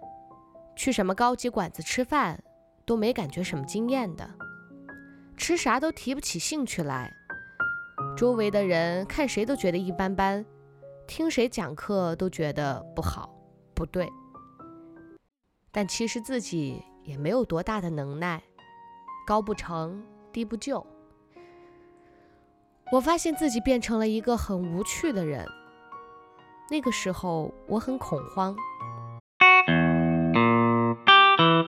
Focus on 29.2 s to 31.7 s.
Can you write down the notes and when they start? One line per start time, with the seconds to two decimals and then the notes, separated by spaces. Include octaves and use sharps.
29.41 F#4
29.68 E2
30.36 A#2
31.08 G4
31.39 E3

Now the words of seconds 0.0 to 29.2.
去什么高级馆子吃饭都没感觉什么惊艳的，吃啥都提不起兴趣来，周围的人看谁都觉得一般般。听谁讲课都觉得不好、不对，但其实自己也没有多大的能耐，高不成低不就。我发现自己变成了一个很无趣的人。那个时候我很恐慌，